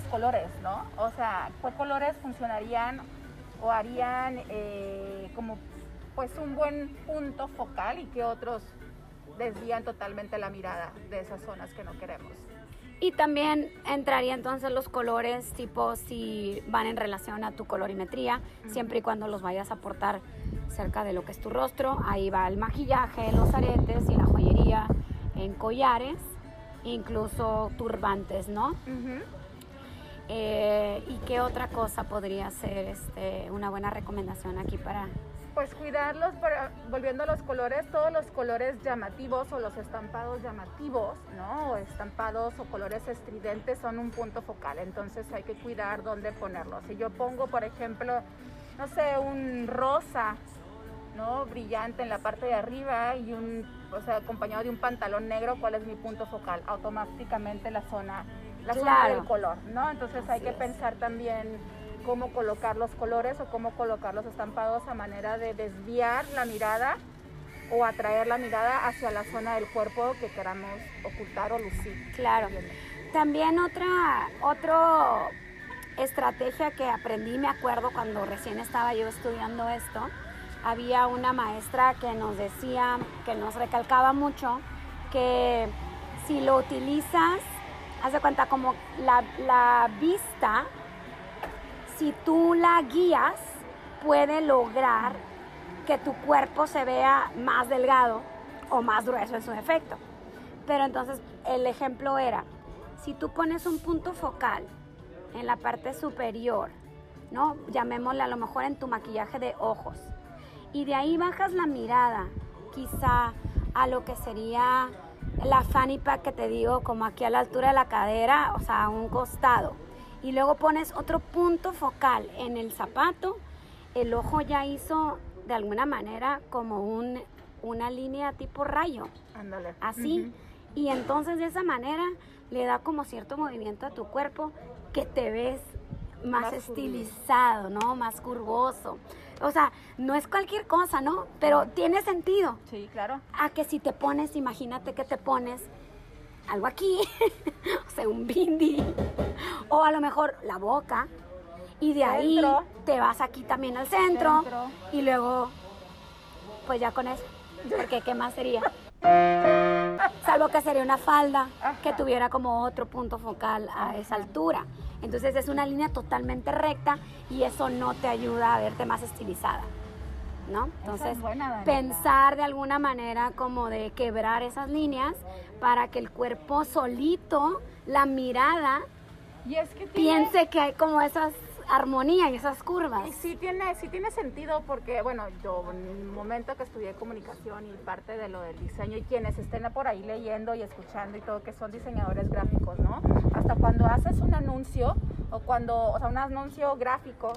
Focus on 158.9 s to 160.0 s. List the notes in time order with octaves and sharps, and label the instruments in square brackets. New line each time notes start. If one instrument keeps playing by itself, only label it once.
[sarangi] F3 [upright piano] F5
[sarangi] F3 [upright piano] D#5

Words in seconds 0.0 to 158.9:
colores, ¿no? O sea, ¿qué colores funcionarían o harían eh, como pues un buen punto focal y qué otros desvían totalmente la mirada de esas zonas que no queremos? Y también entraría entonces los colores, tipo si van en relación a tu colorimetría, siempre y cuando los vayas a aportar cerca de lo que es tu rostro. Ahí va el maquillaje, los aretes y la joyería en collares, incluso turbantes, ¿no? Eh, ¿Y qué otra cosa podría ser este, una buena recomendación aquí para... Pues cuidarlos, para- volviendo a los colores, todos los colores llamativos o los estampados llamativos, ¿no? O estampados o colores estridentes son un punto focal, entonces hay que cuidar dónde ponerlos. Si yo pongo, por ejemplo, no sé, un rosa, ¿no? Brillante en la parte de arriba y un, o sea, acompañado de un pantalón negro, ¿cuál es mi punto focal? Automáticamente la zona, la zona del color, ¿no? Entonces hay que es. pensar también cómo colocar los colores o cómo colocar los estampados a manera de desviar la mirada o atraer la mirada hacia la zona del cuerpo que queramos ocultar o lucir. Claro. También otra, otro estrategia que aprendí, me acuerdo cuando recién estaba yo estudiando esto, había una maestra que nos decía, que nos recalcaba mucho, que si lo utilizas, haz de cuenta como la, la vista, si tú la guías, puede lograr que tu cuerpo se vea más delgado o más grueso en su defecto. Pero entonces el ejemplo era, si tú pones un punto focal en la parte superior, ¿no? Llamémosle a lo mejor en tu maquillaje de ojos, y de ahí bajas la mirada, quizá a lo que sería la fanny pack que te digo, como aquí a la altura de la cadera, o sea, a un costado, y luego pones otro punto focal en el zapato, el ojo ya hizo de alguna manera como un, una línea tipo rayo Ándale. así. Y entonces de esa manera le da como cierto movimiento a tu cuerpo que te ves más, Más estilizado, ¿no? Más curvoso. O sea, no es cualquier cosa, ¿no? Pero tiene sentido. Sí, claro. A que si te pones, imagínate que te pones algo aquí, o sea, un bindi, o a lo mejor la boca, y de ahí Centro. te vas aquí también al centro, Centro. y luego, pues ya con eso, porque ¿qué más sería?